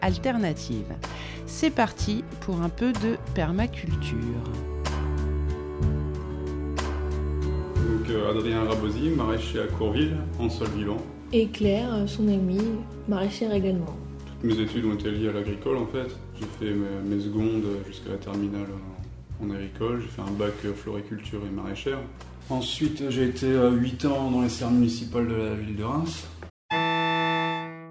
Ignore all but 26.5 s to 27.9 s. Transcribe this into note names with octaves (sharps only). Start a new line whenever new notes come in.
E3 A5